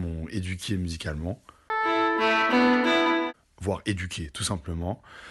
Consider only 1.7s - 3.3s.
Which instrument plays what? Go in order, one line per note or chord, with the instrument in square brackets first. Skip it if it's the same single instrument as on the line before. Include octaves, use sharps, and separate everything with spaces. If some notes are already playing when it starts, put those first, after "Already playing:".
Already playing: [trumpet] A4
[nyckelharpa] E4
[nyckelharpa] A3 [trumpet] E4
[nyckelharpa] B3 [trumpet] D4
[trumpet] B3 [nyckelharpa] E4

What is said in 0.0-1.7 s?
m'ont éduqué musicalement,